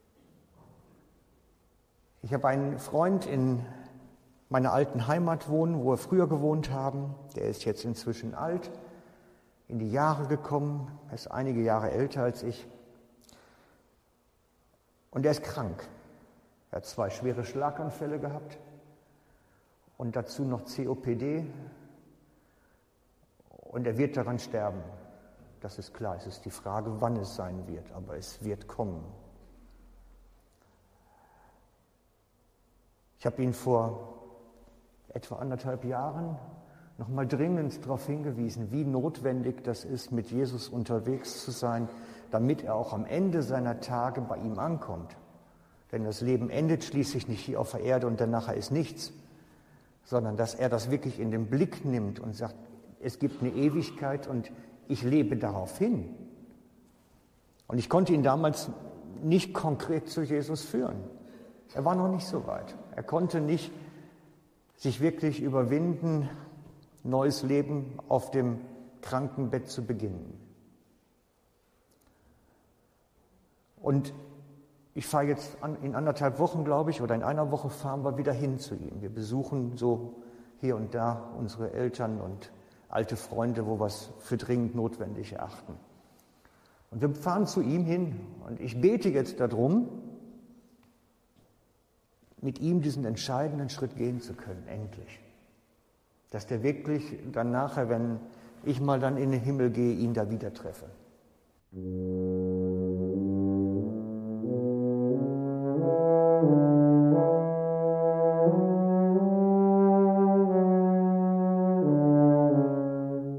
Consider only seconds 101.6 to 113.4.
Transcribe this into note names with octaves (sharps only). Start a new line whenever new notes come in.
F#2
G2
A2
B2
C#3
E3
D3
E3
F#3
G3
F#3
D3
C#3